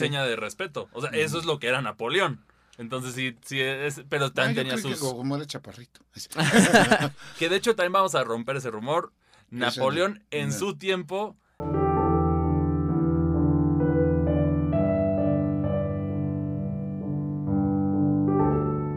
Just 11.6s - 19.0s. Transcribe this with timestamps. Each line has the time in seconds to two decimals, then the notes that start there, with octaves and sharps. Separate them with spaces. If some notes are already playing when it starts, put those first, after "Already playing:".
Already playing: E2 D3 A4 D5
11.74 G4
11.97 E2 A4
12.42 D3
12.89 E2
13.34 D3
13.80 E2 B4
14.26 D3 D5
14.73 G2 E5
15.17 D3 D5
15.64 G2 D5
16.10 D3
16.55 G2
17.01 D3
17.47 G2
17.93 D3
18.28 G4
18.39 D2 A4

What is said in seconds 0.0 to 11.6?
seña de respeto. O sea, eso es lo que era Napoleón. Entonces sí, sí es, pero Ah, también tenía creí que sus como era chaparrito. que de hecho también vamos a romper ese rumor. Napoleón en no. su tiempo